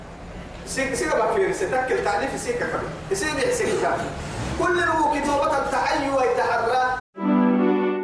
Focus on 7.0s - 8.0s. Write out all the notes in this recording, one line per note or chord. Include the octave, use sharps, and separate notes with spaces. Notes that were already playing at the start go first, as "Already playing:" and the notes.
G3 B3 D4 E4
D4 F#4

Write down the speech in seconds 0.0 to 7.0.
سيك سيك ما في ستكل تعريف سيك كبير يصير يحسك كل هو كتابة التحيي ويتحرى.